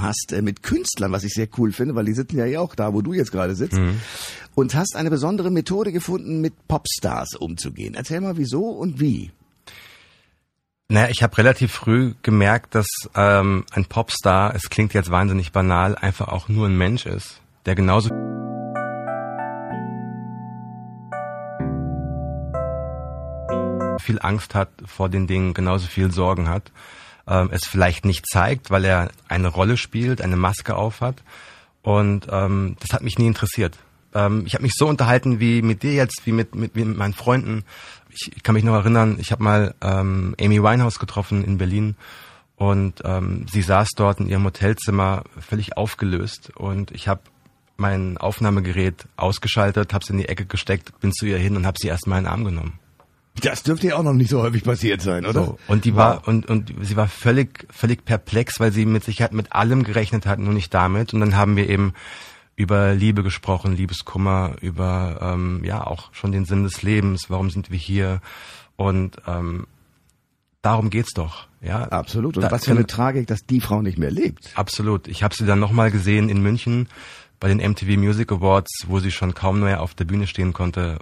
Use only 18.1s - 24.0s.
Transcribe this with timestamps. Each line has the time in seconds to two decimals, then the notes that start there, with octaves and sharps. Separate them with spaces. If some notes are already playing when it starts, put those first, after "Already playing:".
Already playing: B2 A3 C4 E4 D5 F#5
18.75 D5 F#5
19.07 E5 G5
19.39 F#5 A5
19.70 B2 F#3 A3 F#5 A5
21.12 D5 F#5
21.59 D2 C3 E3
22.54 C5 E5
23.49 G2 F#3 B3 C5 E5
23.80 C5 E5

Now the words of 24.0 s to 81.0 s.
viel Angst hat vor den Dingen, genauso viel Sorgen hat, ähm, es vielleicht nicht zeigt, weil er eine Rolle spielt, eine Maske aufhat und ähm, das hat mich nie interessiert. ähm, ich habe mich so unterhalten wie mit dir jetzt, wie mit, mit, wie mit meinen Freunden. Ich, ich kann mich noch erinnern, ich habe mal ähm, Amy Winehouse getroffen in Berlin und ähm, sie saß dort in ihrem Hotelzimmer völlig aufgelöst und ich habe mein Aufnahmegerät ausgeschaltet, habe es in die Ecke gesteckt, bin zu ihr hin und habe sie erstmal in den Arm genommen. Das dürfte ja auch noch nicht so häufig passiert sein, oder? So. Und die war und und sie war völlig völlig perplex, weil sie mit Sicherheit mit allem gerechnet hat, nur nicht damit. Und dann haben wir eben über Liebe gesprochen, Liebeskummer, über ähm, ja auch schon den Sinn des Lebens. Warum sind wir hier? Und ähm, darum geht's doch. Ja, absolut. Und da, was für eine Tragik, dass die Frau nicht mehr lebt. Absolut. Ich habe sie dann nochmal gesehen in München bei den MTV Music Awards, wo sie schon kaum mehr auf der Bühne stehen konnte,